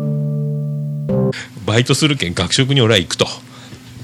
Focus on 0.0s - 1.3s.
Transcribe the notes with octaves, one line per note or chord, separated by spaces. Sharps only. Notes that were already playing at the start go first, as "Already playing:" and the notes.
Already playing: D3 A3 D5
C3 G3 C5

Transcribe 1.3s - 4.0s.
バイトするけん学食に俺は行くと。